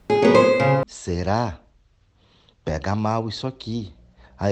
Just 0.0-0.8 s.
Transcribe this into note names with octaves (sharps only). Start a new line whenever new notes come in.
G#4
F#3 B3
C5
C#3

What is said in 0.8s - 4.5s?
Será? Pega mal isso aqui. Ah,